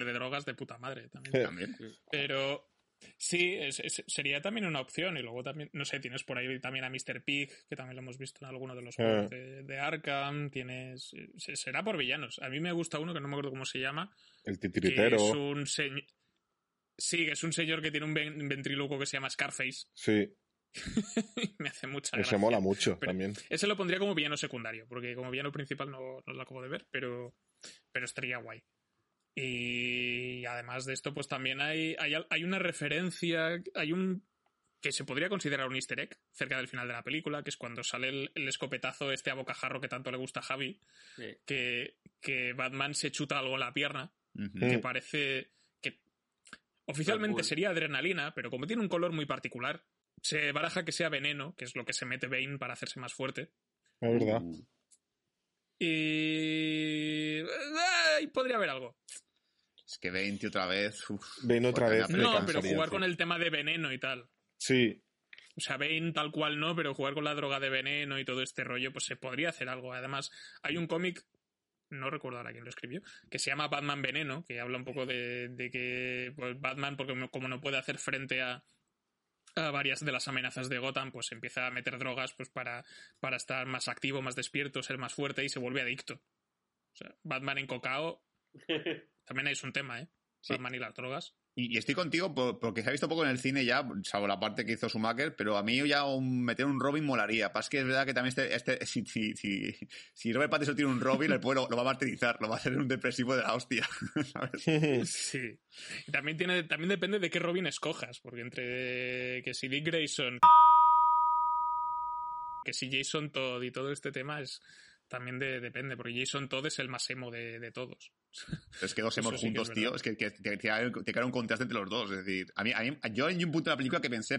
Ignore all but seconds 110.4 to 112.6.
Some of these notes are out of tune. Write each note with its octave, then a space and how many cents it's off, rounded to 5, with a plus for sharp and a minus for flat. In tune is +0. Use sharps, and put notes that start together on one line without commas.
B5 -40 D#6 +0